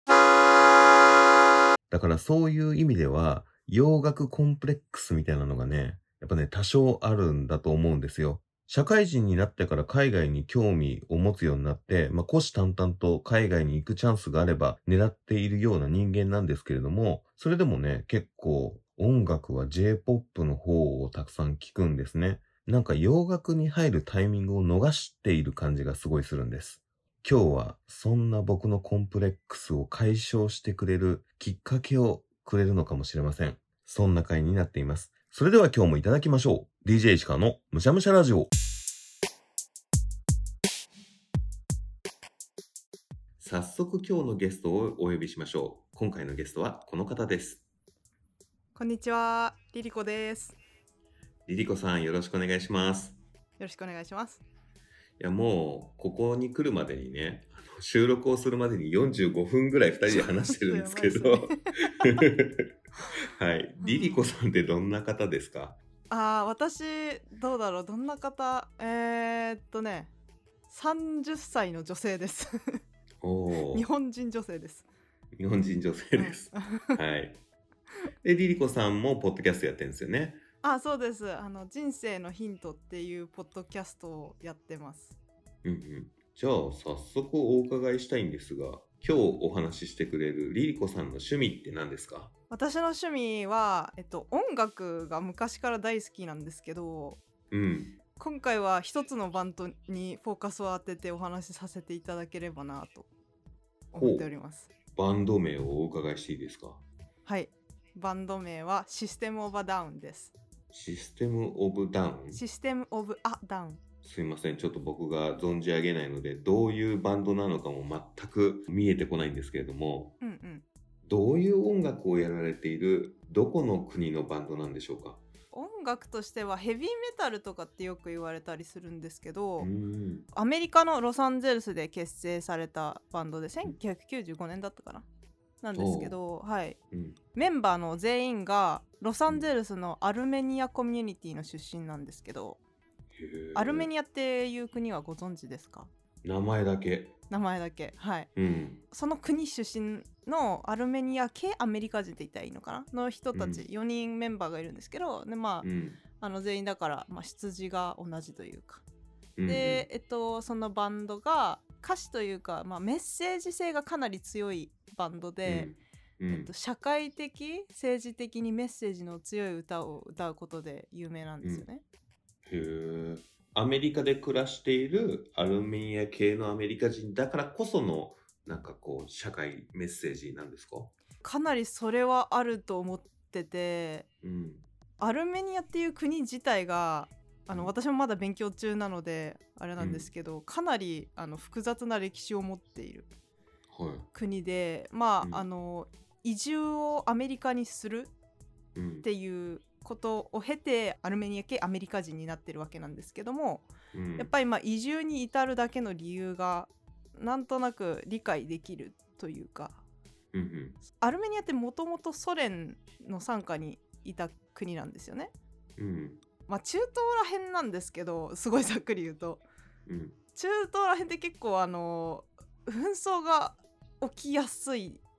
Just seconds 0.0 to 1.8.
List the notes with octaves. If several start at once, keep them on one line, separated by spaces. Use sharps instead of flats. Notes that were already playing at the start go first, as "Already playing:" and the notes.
C#4 F4 G#4 B4